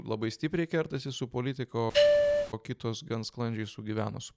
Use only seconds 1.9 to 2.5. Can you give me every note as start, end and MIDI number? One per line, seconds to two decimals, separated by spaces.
1.95 2.41 74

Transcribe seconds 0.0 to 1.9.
labai stipriai kertasi su politika,